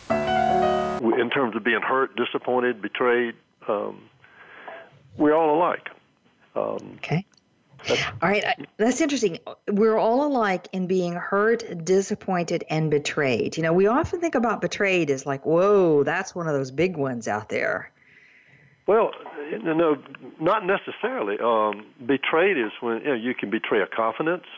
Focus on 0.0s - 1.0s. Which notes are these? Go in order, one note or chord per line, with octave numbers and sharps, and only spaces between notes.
D2 E5
F#5
F5
F#3
D#5